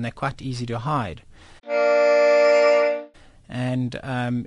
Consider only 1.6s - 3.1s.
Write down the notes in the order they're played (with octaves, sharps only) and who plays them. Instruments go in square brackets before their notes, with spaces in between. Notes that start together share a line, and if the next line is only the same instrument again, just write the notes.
[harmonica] A#3 D4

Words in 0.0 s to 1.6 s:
they're quite easy to hide.